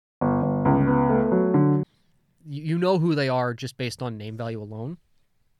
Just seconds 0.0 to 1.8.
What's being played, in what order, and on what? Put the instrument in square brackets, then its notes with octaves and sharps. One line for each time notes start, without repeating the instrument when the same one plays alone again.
[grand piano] G1
G1
C#2
B3
A3
F#3
D3